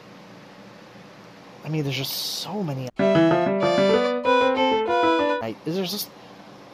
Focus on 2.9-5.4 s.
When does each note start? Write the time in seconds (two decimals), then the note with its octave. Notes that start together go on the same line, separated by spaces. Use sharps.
2.99 G3 E5
3.15 E3
3.31 F3
3.46 G3
3.62 F3 D5
3.78 G3
3.89 A3
3.93 B3
4.25 C4 B4
4.41 C4
4.56 C4 A4
4.71 A3
4.87 F4 B4
5.03 E4
5.19 D4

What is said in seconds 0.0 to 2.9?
I mean, there's just so many.